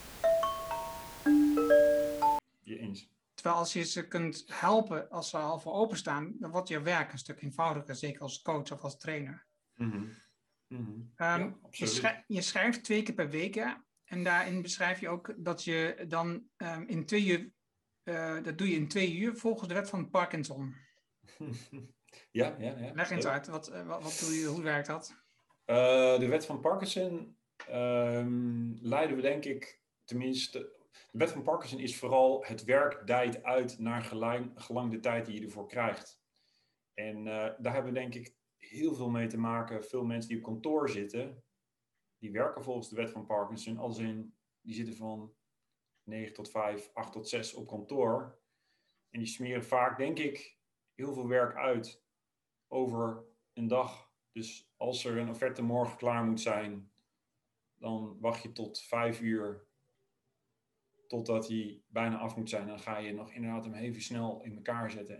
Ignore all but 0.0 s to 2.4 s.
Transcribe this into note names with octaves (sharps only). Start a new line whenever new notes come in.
E5
C#6
A#5
D4
A#4
D5
A5